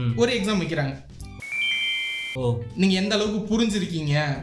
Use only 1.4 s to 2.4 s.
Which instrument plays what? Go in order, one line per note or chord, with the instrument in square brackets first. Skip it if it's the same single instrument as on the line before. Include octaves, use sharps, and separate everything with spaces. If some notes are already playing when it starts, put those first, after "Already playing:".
[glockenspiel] C#7
D7
G7
C7
G7